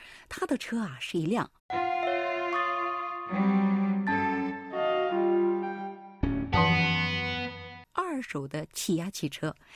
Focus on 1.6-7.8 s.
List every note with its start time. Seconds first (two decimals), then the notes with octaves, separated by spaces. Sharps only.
1.70 F4 F#5
2.03 C#5 E5
2.53 C#6 D#6 A6
3.28 F#3 G3 C4
4.07 F#2 C#4 A4 A5 A6
4.73 F#4 D#5 F5
5.12 G3 F4
5.62 G5
6.23 D1 D2 C#4
6.53 F#2 E3 F3 B3 A5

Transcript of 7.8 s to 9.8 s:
二手的气压汽车，